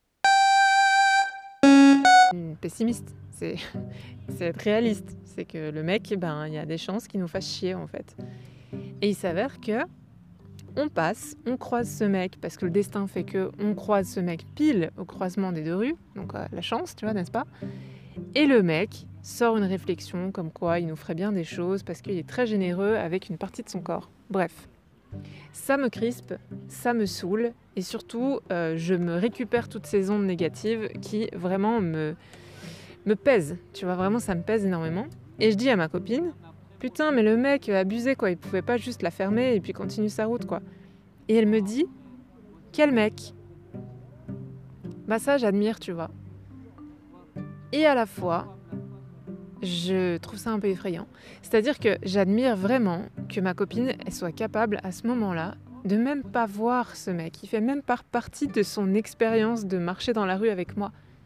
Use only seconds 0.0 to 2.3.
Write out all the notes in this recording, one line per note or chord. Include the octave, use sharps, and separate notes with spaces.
G5
C#4
F#5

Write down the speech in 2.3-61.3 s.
pessimiste, c'est être réaliste. C'est que le mec, ben, il y a des chances qu'il nous fasse chier, en fait. Et il s'avère que on passe, on croise ce mec, parce que le destin fait que on croise ce mec pile au croisement des deux rues, donc euh, la chance, tu vois, n'est-ce pas? Et le mec sort une réflexion comme quoi il nous ferait bien des choses parce qu'il est très généreux avec une partie de son corps. Bref, ça me crispe, ça me saoule, et surtout, euh, je me récupère toutes ces ondes négatives qui vraiment me, me pèsent. Tu vois, vraiment, ça me pèse énormément. Et je dis à ma copine, putain, mais le mec abusé, quoi, il pouvait pas juste la fermer et puis continuer sa route, quoi. Et elle me dit, quel mec? Bah ça, j'admire, tu vois. Et à la fois, je trouve ça un peu effrayant. C'est-à-dire que j'admire vraiment que ma copine elle soit capable à ce moment-là de même pas voir ce mec. Il fait même pas partie de son expérience de marcher dans la rue avec moi.